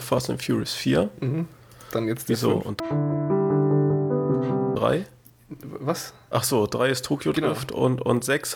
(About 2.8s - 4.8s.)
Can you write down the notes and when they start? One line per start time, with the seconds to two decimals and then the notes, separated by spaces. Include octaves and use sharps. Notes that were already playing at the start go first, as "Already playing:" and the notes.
Already playing: E4
2.90 D3
3.10 E4
3.30 G3
3.50 D3
3.70 D3
3.90 D3
4.10 B3
4.29 C3
4.50 G3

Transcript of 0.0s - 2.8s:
Fast and Furious 4. Mhm. Dann jetzt die Wieso? Und